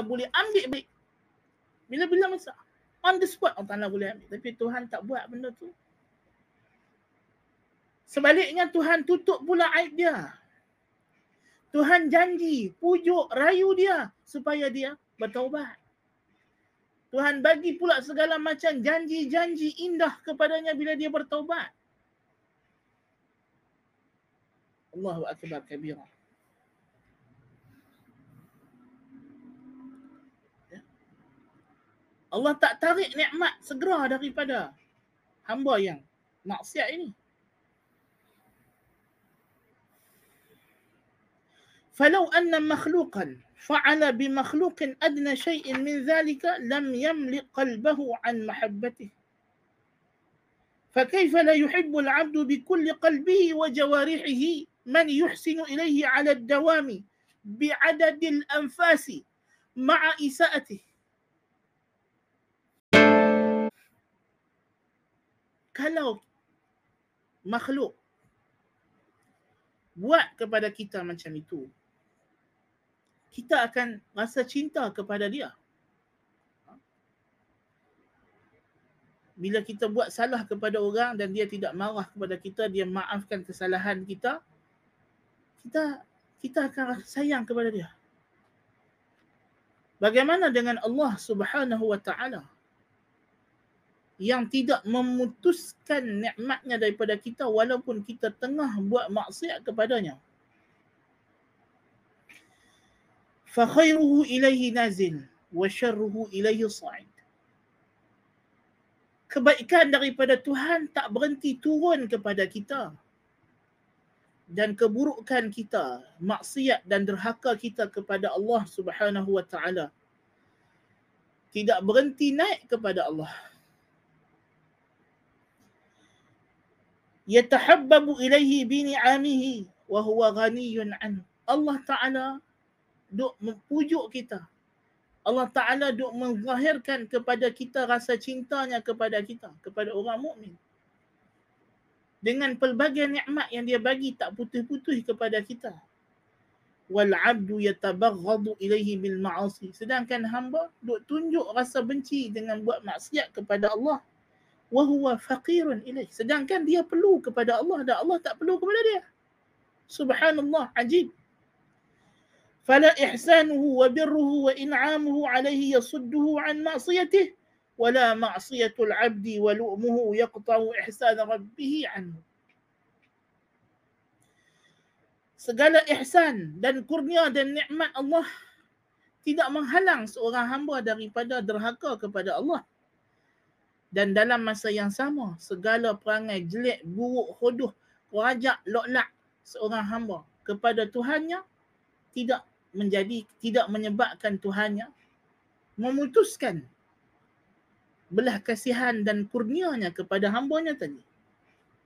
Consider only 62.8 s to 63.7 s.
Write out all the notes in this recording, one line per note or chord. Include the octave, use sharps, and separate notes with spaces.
A3 D4 A4 C5